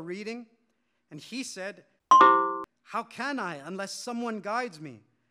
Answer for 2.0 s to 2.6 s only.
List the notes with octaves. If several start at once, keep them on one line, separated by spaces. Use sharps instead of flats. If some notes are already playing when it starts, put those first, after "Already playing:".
C6
E4 G4 C5 D6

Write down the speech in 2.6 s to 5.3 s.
How can I unless someone guides me?